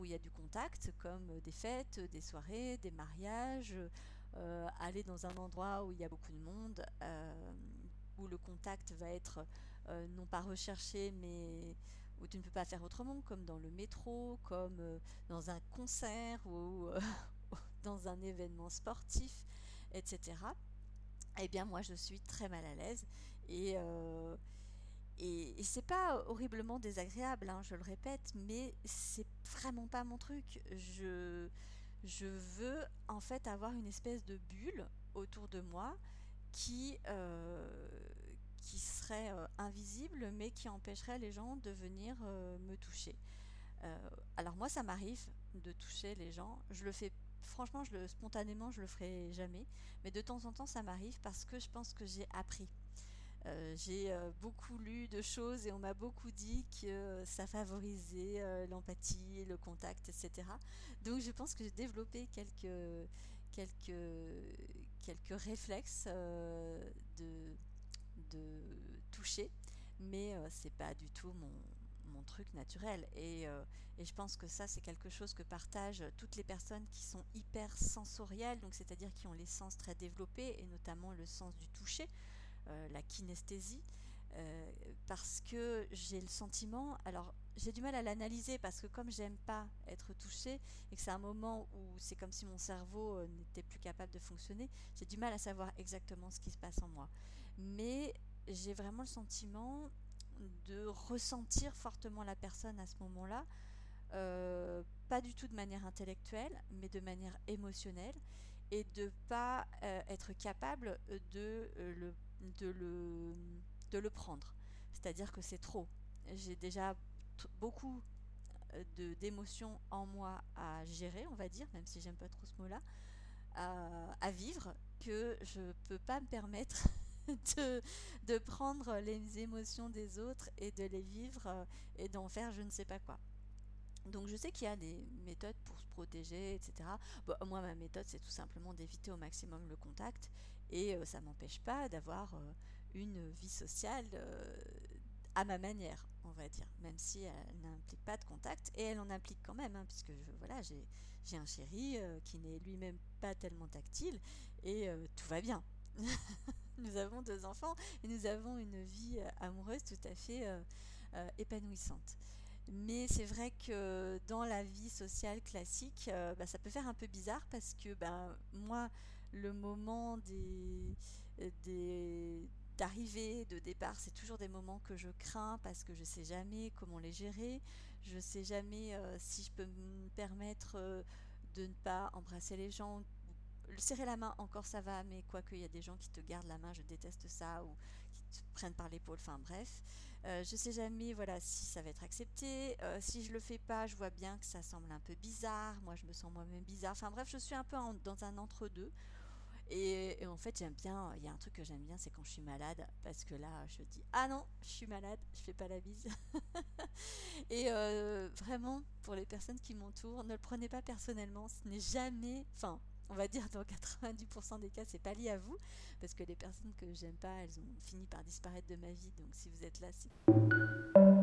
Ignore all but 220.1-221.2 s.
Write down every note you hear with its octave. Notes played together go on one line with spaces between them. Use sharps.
A2
F#6
G3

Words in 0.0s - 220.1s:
il y a du contact, comme des fêtes, des soirées, des mariages, aller dans un endroit où il y a beaucoup de monde, où le contact va être non pas recherché, mais où tu ne peux pas faire autrement, comme dans le métro, comme dans un concert ou dans un événement sportif, etc. Eh bien, moi, je suis très mal à l'aise et et, c'est pas horriblement désagréable, hein, je le répète, mais c'est vraiment pas mon truc. Je, je veux en fait avoir une espèce de bulle autour de moi qui, euh, qui serait euh, invisible mais qui empêcherait les gens de venir euh, me toucher. alors moi ça m'arrive de toucher les gens, je le fais franchement je le spontanément je le ferai jamais, mais de temps en temps ça m'arrive parce que je pense que j'ai appris. Euh, j'ai euh, beaucoup lu de choses et on m'a beaucoup dit que ça favorisait euh, l'empathie, le contact, etc. Donc je pense que j'ai développé quelques, quelques, quelques réflexes de, de toucher, mais c'est pas du tout mon, mon truc naturel. Et, et, je pense que ça, c'est quelque chose que partagent toutes les personnes qui sont hyper sensorielles, donc c'est-à-dire qui ont les sens très développés, et notamment le sens du toucher. Euh, la kinesthésie, euh, parce que j'ai le sentiment, alors j'ai du mal à l'analyser parce que comme j'aime pas être touchée et que c'est un moment où c'est comme si mon cerveau euh, n'était plus capable de fonctionner, j'ai du mal à savoir exactement ce qui se passe en moi. Mais j'ai vraiment le sentiment de ressentir fortement la personne à ce moment-là, pas du tout de manière intellectuelle, mais de manière émotionnelle, et de pas être capable de le de le, de le prendre. C'est-à-dire que c'est trop. J'ai déjà beaucoup euh, d'émotions en moi à gérer, on va dire, même si j'aime pas trop ce mot-là, à, vivre, que je peux pas me permettre de, de, prendre les émotions des autres et de les vivre euh, et d'en faire je ne sais pas quoi. Donc je sais qu'il y a des méthodes pour se protéger, etc. moi, ma méthode, c'est tout simplement d'éviter au maximum le contact. Et euh, ça m'empêche pas d'avoir euh, une vie sociale euh, à ma manière, on va dire. Même si elle n'implique pas de contact. Et elle en implique quand même, hein, puisque voilà, j'ai un chéri qui n'est lui-même pas tellement tactile. Et tout va bien. nous avons deux enfants et nous avons une vie amoureuse tout à fait épanouissante. Mais c'est vrai que dans la vie sociale classique, euh, bah, ça peut faire un peu bizarre parce que ben, moi, le moment des, des d'arrivée, de départ, c'est toujours des moments que je crains parce que je sais jamais comment les gérer, je sais jamais euh, si je peux me permettre euh, de ne pas embrasser les gens, serrer la main, encore ça va, mais quoique il y a des gens qui te gardent la main, je déteste ça, ou qui te prennent par l'épaule, enfin bref. Euh, je sais jamais voilà, si ça va être accepté. Euh, si je le fais pas, je vois bien que ça semble un peu bizarre. Moi, je me sens moi-même bizarre. Enfin bref, je suis un peu dans un entre-deux. Et, en fait, j'aime bien, il y a un truc que j'aime bien, c'est quand je suis malade, parce que là, je dis, ah non, je suis malade, je fais pas la bise. et euh, vraiment, pour les personnes qui m'entourent, ne le prenez pas personnellement, ce n'est jamais, enfin, on va dire dans 90% des cas, c'est pas lié à vous, parce que les personnes que j'aime pas, elles ont fini par disparaître de ma vie, donc si vous êtes là, c'est